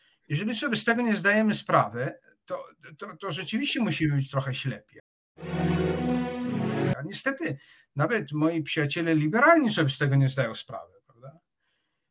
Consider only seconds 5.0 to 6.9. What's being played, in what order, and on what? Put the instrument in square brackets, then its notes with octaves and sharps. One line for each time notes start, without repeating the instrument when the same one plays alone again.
[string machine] E2 D#3 F3 F#4
B3
A2 C#3 F#3